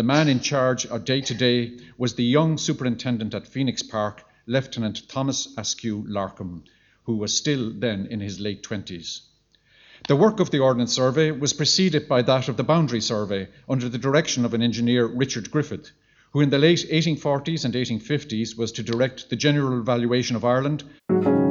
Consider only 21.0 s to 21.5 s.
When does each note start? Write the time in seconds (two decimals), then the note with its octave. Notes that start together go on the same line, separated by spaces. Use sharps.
21.09 G#2 F#3 F#4
21.26 C#3 C#4
21.35 D#3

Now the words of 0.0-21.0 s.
man in charge of day to day was the young superintendent at Phoenix Park, Lieutenant Thomas Aiskew Larcom, who was still then in his late 20s. The work of the Ordnance Survey was preceded by that of the Boundary Survey under the direction of an engineer, Richard Griffith, who in the late 1840s and 1850s was to direct the general valuation of Ireland,